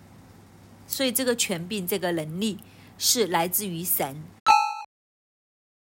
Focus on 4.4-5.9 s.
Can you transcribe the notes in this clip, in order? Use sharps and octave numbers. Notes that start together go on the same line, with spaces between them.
G#5 A5 E6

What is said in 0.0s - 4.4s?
所以，这个权柄、这个能力是来自于神，